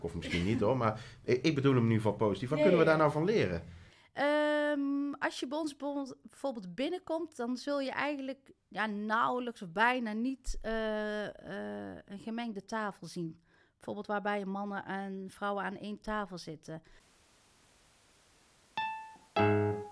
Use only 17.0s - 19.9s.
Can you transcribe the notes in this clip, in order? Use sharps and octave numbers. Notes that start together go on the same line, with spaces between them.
A5
G#2 G#4 E5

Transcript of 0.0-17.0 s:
of misschien niet hoor, maar ik, ik bedoel hem in ieder geval positief. Wat kunnen we daar nou van leren? Ehm, als je bij ons bijvoorbeeld- binnenkomt, dan zul je eigenlijk ja, nauwelijks of bijna niet eh, eh, een gemengde tafel zien. Bijvoorbeeld waarbij mannen en vrouwen aan één tafel zitten.